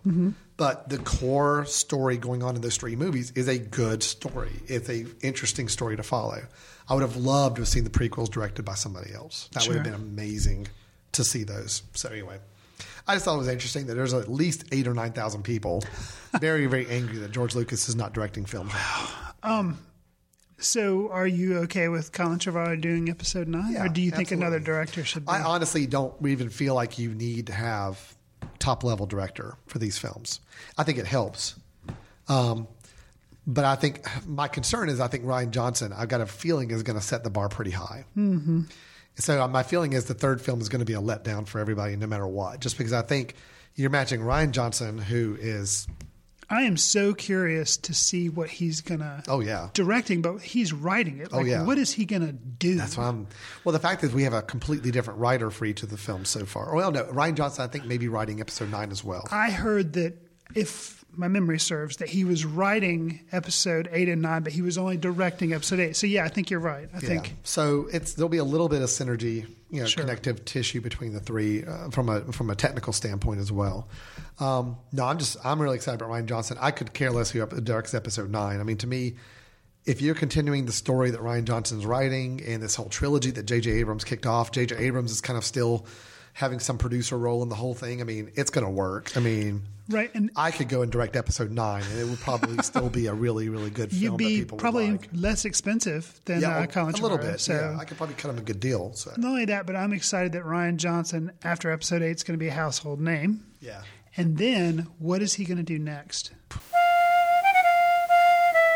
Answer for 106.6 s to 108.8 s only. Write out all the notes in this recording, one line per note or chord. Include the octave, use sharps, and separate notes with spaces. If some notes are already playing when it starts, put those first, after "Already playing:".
F5
G5
F#5
F5
F5
E5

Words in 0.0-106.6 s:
Mhm. But the core story going on in those three movies is a good story. It's a interesting story to follow. I would have loved to have seen the prequels directed by somebody else. That would have been amazing to see those. So anyway, I just thought it was interesting that there's at least eight or nine thousand people very very angry that George Lucas is not directing films. Um, so are you okay with Colin Trevorrow doing episode nine, or do you think absolutely. another director should? Be? I honestly don't even feel like you need to have top level director for these films. I think it helps. Um, but I think my concern is I think Rian Johnson, I've got a feeling, is going to set the bar pretty high. hmm So uh, my feeling is the third film is going to be a letdown for everybody, no matter what. Just because I think you're matching Rian Johnson, who is I am so curious to see what he's gonna. oh yeah, directing, but he's writing it. Oh, yeah. What is he gonna do? That's why I'm. Well, the fact is we have a completely different writer for each of the films so far. Well, no, Rian Johnson, I think maybe writing episode nine as well. I heard that if my memory serves, that he was writing episode eight and nine, but he was only directing episode eight. So yeah, I think you're right. I think So it's there'll be a little bit of synergy, you know, Sure. connective tissue between the three uh, from a from a technical standpoint as well. Um, no, I'm just I'm really excited about Rian Johnson. I could care less who directs episode nine. I mean, to me, if you're continuing the story that Rian Johnson's writing and this whole trilogy that J.J. Abrams kicked off, J.J. Abrams is kind of still having some producer role in the whole thing. I mean, it's going to work. I mean, right, and I could go and direct episode nine, and it would probably still be a really really good film you'd that be probably like. less expensive than Yeah, uh, Colin a little bit. So yeah, I could probably cut him a good deal. So not only that, but I'm excited that Rian Johnson, after episode eight, is going to be a household name. yeah. And then what is he going to do next?